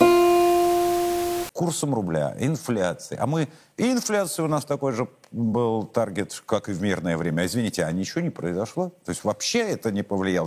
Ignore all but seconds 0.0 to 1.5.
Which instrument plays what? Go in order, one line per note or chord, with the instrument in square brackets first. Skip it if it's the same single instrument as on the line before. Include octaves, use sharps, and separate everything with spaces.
[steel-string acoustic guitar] F4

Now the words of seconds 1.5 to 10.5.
Курсом рубля, инфляцией. А мы... И инфляция у нас такой же был таргет, как и в мирное время. Извините, а ничего не произошло? То есть вообще это не повлияло.